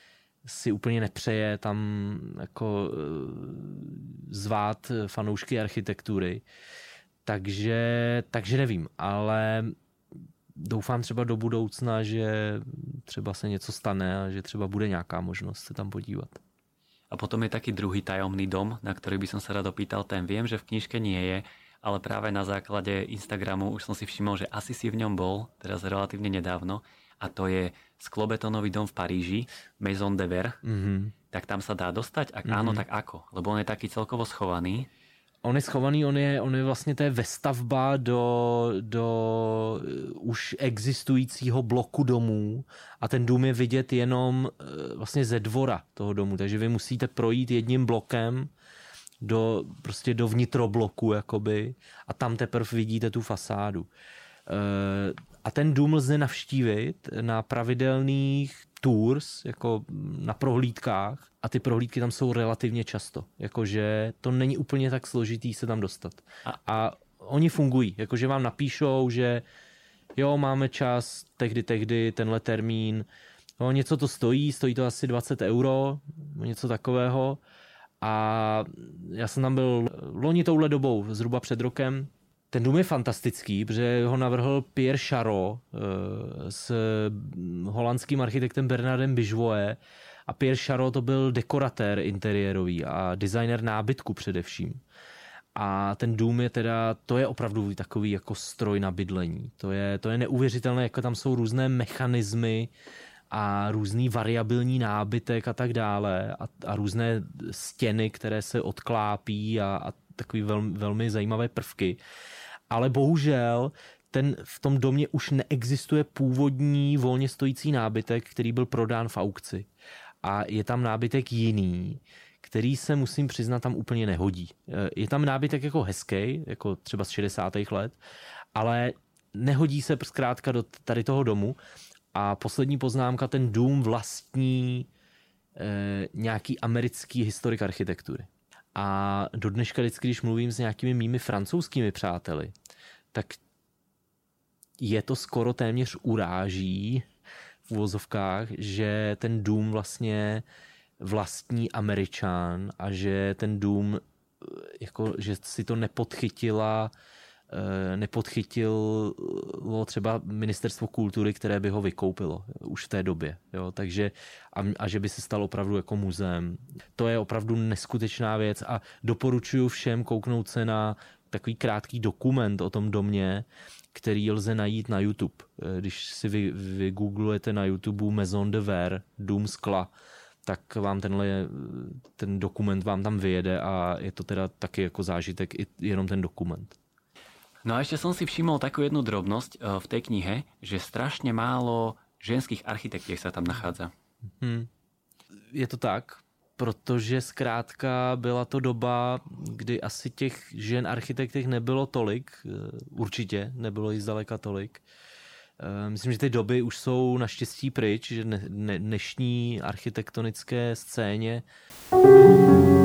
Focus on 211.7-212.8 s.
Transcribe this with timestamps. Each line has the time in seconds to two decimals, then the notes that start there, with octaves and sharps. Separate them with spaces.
211.92 F#4
212.04 C#3 G4
212.25 F#3
212.48 F#2 C#4